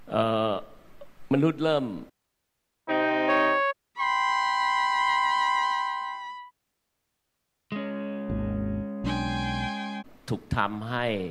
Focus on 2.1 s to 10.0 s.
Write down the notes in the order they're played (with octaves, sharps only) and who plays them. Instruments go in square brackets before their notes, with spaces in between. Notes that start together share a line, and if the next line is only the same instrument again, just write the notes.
[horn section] C3 C4 D#4
[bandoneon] C#5
[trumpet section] G5 C6 [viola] B5
[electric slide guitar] G#3 C#4
[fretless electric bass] G#1 D#2
[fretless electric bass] B1 D4 [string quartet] G5 G#5 C6